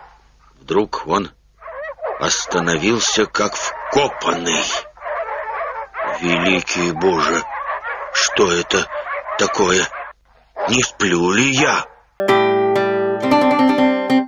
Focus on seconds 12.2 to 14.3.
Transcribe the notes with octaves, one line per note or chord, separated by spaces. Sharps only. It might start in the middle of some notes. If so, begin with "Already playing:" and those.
Already playing: G3
A2 G4
G3
G3 C4
D4
C4
D4
C4
G3 D4
C4
C4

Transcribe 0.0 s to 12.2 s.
Вдруг он остановился, как вкопанный. Великий Боже, что это такое? Не сплю ли я?